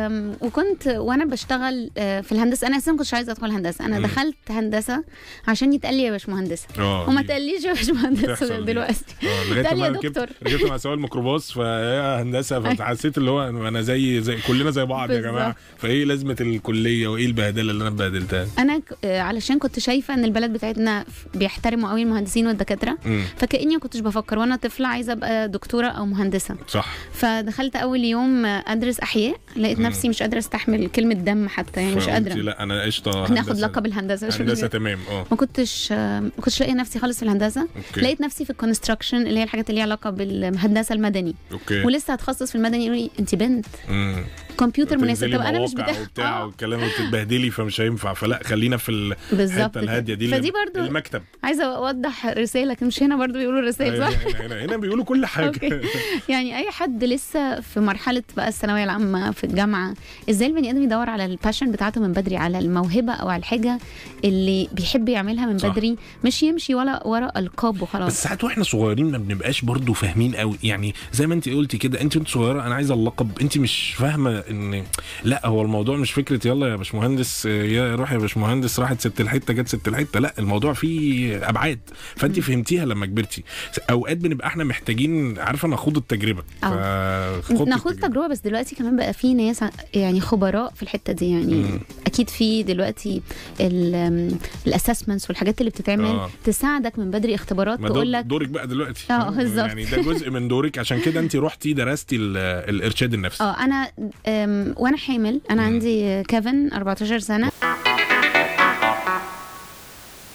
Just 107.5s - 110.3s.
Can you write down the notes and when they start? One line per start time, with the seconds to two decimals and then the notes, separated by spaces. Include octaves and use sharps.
107.62 E3 B3
107.85 B2 G#4 B4
107.98 E4 G#4
108.10 G#3 B3 D4 F#4
108.22 D4 F#4
108.35 E2 D4 F#4
108.58 D3 F#3 B3 C#4 E4
108.82 A2 D4
109.07 F#3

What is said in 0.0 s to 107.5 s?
وكنت وأنا بشتغل آه، في الهندسة. أنا أساسا ما كنتش عايزة أدخل هندسة. أنا مم. دخلت هندسة عشان يتقال لي يا باشمهندسة. آه وما بتقليش يا باشمهندسة. دلوقتي؟ آه لغاية تقال لي يا دكتور. ركبت مع سواق الميكروباص فهي هندسة فحسيت اللي هو أنا زي زي كلنا زي بعض يا. جماعة. فإيه لازمة الكلية؟ وإيه البهدلة اللي أنا اتبهدلتها؟ أنا آه، علشان كنت شايفة إن البلد بتاعتنا ف- بيحترموا قوي المهندسين والدكاترة. فكأني ما كنتش بفكر. وأنا طفلة عايزة أبقى دكتورة أو مهندسة. صح. فدخلت أول يوم أدرس أحياء لقيت مم. نفسي مش قادرة أستحمل كلمة دم حتى يعني مش قادرة. لا أنا قشطة ناخد لقب الهندسة مش هندسة. تمام آه. ما كنتش ما كنتش لاقية نفسي خالص في الهندسة. okay. لقيت نفسي في ال construction اللي هي الحاجات اللي ليها علاقة بالهندسة المدني. okay. ولسه هتخصص في المدني يقولوا لي أنت بنت. امم كمبيوتر مناسب. طب أنا مش بتاع وبتاع آه، والكلام وتتبهدلي فمش هينفع. فلا خلينا في الحتة الهادية دي فدي برضو المكتب. عايزة أوضح رسالة لكن مش هنا برضو بيقولوا رسائل صح؟ هنا, هنا, بيقولوا كل حاجة. okay. يعني أي حد لسه في مرحلة بقى الثانوية العامة في الجامعة إزاي البني آدم يدور على ال passion بتاعته من بدري على الموهبة أو على الحاجة اللي بيحب يعملها من صح. بدري؟ مش يمشي ولا ورا القاب وخلاص. بس ساعات وإحنا صغيرين ما بنبقاش برضو فاهمين قوي. يعني زي ما انت قلتي كده انت وانت صغيرة أنا عايزه اللقب انت مش فاهمة إن لا هو الموضوع مش فكرة يلا يا باشمهندس يا روح يا باشمهندس راحت ست الحتة جت ست الحتة. لا الموضوع فيه أبعاد. فانت فهمتيها لما كبرتي. أوقات بنبقى إحنا محتاجين عارفة نخوض التجربة. ناخد تجربة بس دلوقتي كمان بقى في ناس يعني خبراء في الحتة دي يعني مم. أكيد في دلوقتي ال assessments والحاجات اللي بتتعمل آه. تساعدك من بدري اختبارات تقول لك دورك بقى دلوقتي آه، بالظبط. يعني ده جزء من دورك عشان كده انت رحتي درستي ال- الإرشاد النفسي آه أنا وأنا حامل أنا مم. عندي كيفن 14 سنة.